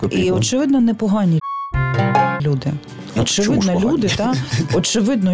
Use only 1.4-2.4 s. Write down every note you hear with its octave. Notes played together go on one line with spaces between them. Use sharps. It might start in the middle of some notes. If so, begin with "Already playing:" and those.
C#6
C3 F4
A#2 G3 F4
F3 C#4 G#5